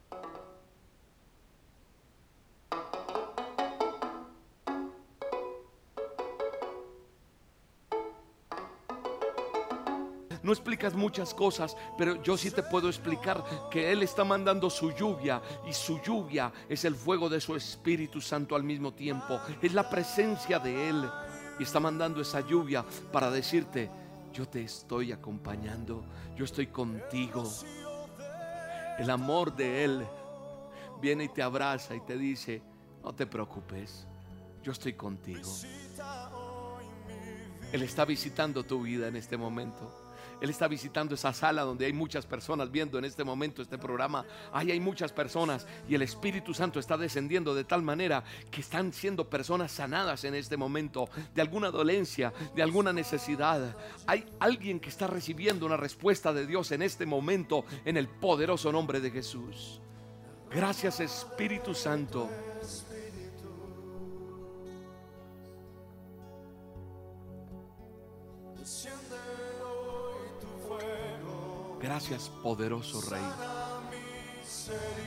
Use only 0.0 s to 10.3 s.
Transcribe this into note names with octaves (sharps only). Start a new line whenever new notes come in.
F#3
E3
F#3
E3
F#3
F#3
A3
B3
C#4 F#4
E4 A4
B3 E4
C#4 F#4
C#5
F#4 B4
A4 C#5
F#4 B4
A4 C#5
C#5
F#4 B4
E4 A4
E3
F#3
B3
F#4 B4
A4 C#5
F#4 B4
E4 A4
B3 E4
C#4 F#4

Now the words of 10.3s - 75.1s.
No explicas muchas cosas. Pero yo sí te puedo explicar que Él está mandando su lluvia. Y su lluvia es el fuego de su Espíritu Santo al mismo tiempo. Es la presencia de Él. Y está mandando esa lluvia para decirte, yo te estoy acompañando. Yo estoy contigo El amor de Él viene y te abraza y te dice, no te preocupes, yo estoy contigo. Él está visitando tu vida en este momento. Él está visitando esa sala donde hay muchas personas viendo en este momento este programa. Ahí hay muchas personas y el Espíritu Santo está descendiendo de tal manera que están siendo personas sanadas en este momento de alguna dolencia, de alguna necesidad. Hay alguien que está recibiendo una respuesta de Dios en este momento en el poderoso nombre de Jesús. Gracias Espíritu Santo. Gracias, poderoso Rey.